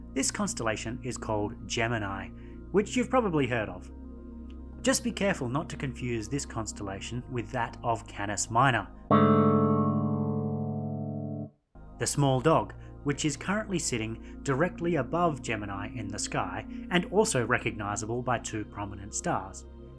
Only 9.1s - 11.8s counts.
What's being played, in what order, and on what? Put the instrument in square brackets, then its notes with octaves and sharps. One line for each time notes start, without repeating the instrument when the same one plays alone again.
[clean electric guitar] G#2 D3 A3